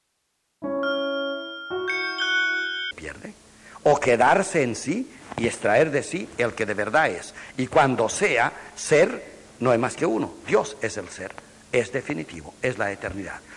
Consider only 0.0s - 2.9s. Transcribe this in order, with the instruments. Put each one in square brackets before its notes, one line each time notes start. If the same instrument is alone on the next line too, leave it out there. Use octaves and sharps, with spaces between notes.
[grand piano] C#4 E4
[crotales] F6
[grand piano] E4 F#4
[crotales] G6 C#7
F#6 G6 G7